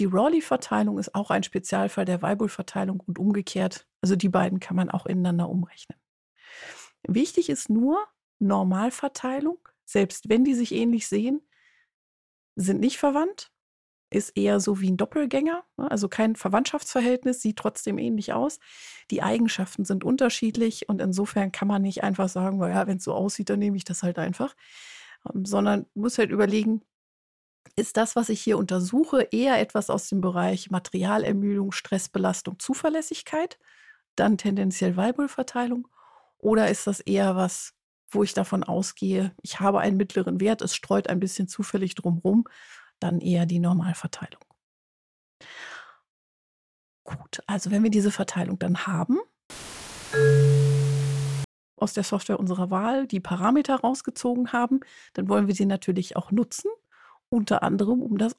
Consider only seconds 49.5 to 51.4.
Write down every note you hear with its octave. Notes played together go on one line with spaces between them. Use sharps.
C#3 A4 G#6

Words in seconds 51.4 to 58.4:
aus der Software unserer Wahl die Parameter rausgezogen haben, dann wollen wir sie natürlich auch nutzen unter anderem um das